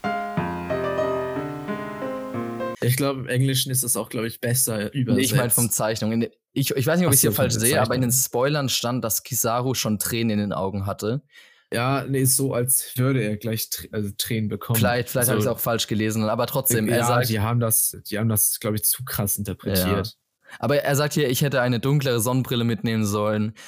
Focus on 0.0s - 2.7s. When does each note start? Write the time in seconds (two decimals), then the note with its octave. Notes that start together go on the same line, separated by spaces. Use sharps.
0.04 G#3 F5
0.37 F2
0.70 C3 D#5
0.84 D5
0.98 D#5
1.03 C3
1.36 D3
1.68 G#3
2.02 C4
2.34 A#2
2.60 C5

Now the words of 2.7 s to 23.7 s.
Ich glaube, im Englischen ist es auch, glaube ich, besser übersetzt. Ich meine vom Zeichnung. Ich, ich weiß nicht, ob ich es hier falsch sehe, aber in den Spoilern stand, dass Kizaru schon Tränen in den Augen hatte. Ja, nee, so als würde er gleich also Tränen bekommen. Vielleicht, vielleicht also, habe ich es auch falsch gelesen, aber trotzdem. Ja, er sagt, die haben das, die haben das, glaube ich, zu krass interpretiert. Ja. Aber er sagt hier, ich hätte eine dunklere Sonnenbrille mitnehmen sollen.